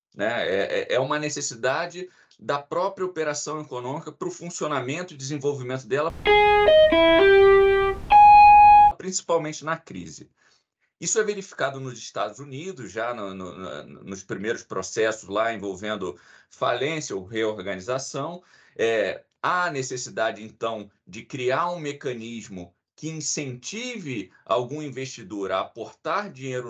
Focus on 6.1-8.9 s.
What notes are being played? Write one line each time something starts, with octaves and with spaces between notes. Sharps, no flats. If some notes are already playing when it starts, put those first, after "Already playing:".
G#4
D#5
E4
G4
G#5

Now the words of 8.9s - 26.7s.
principalmente na crise. Isso é verificado nos Estados Unidos, já no, no, nos primeiros processos lá envolvendo falência ou reorganização. É, há necessidade, então, de criar um mecanismo que incentive algum investidor a aportar dinheiro